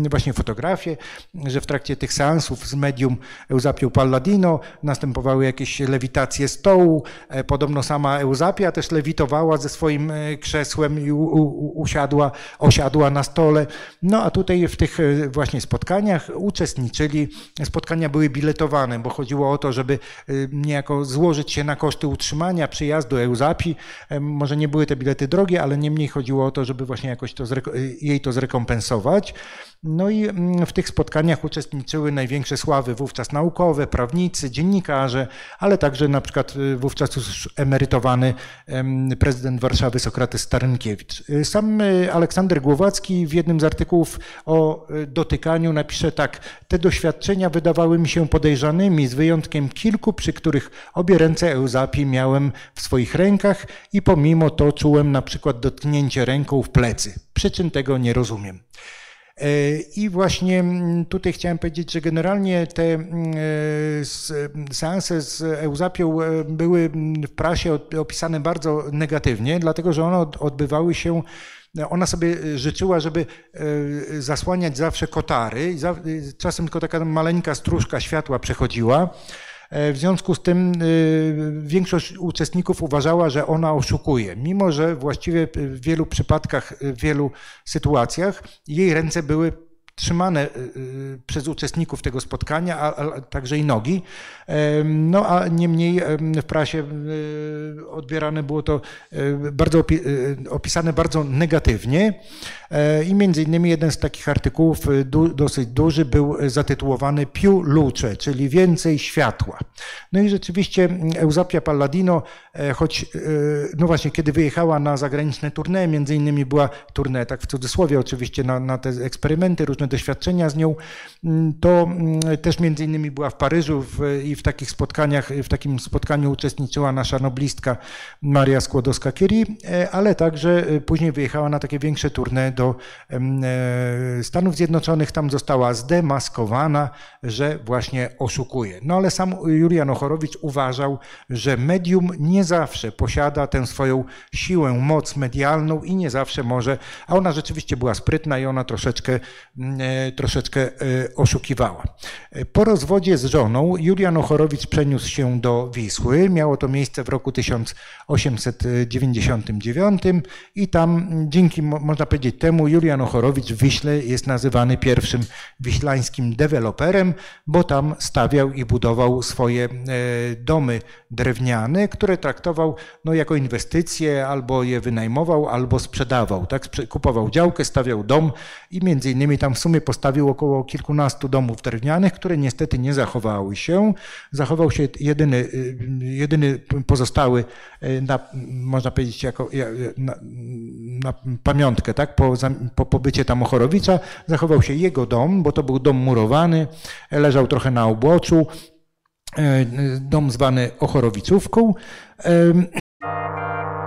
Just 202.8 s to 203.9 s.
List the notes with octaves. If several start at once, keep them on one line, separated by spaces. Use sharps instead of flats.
G2 D#3 D#5 F5
F5 G5